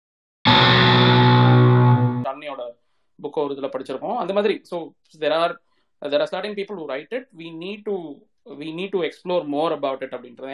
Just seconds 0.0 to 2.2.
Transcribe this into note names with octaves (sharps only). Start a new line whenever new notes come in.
B2 B3 C#5 A5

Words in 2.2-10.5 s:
ஷாலினியோட புக் ஒரு இதில் படிச்சிருக்கோம் அந்த மாதிரி so there are there are certain people who write it we need to we need to explore more about it அப்படின்றது.